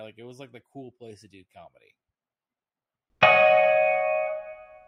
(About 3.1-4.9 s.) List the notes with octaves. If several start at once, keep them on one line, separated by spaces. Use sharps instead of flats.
C#5 D#5 F#5 G#5